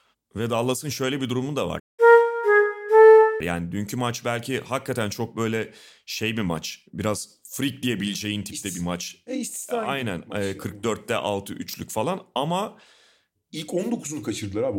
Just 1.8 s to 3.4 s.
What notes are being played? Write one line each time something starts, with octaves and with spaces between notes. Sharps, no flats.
A#4
G#4
A4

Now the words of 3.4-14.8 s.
Yani dünkü maç belki hakikaten çok böyle şey bir maç. Biraz freak diyebileceğin tipte bir maç. E, Aynen. Maç e, 44'te 6 üçlük falan ama İlk 19'unu kaçırdılar abi.